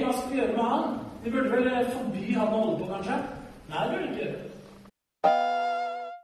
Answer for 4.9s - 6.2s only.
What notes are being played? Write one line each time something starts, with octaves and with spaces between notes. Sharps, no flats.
B3 D#5 F5 G5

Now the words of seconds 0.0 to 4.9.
Hva skal vi gjøre med han? Vi burde vel eh, forby han å holde på, kanskje? Nei, det burde vi ikke gjøre.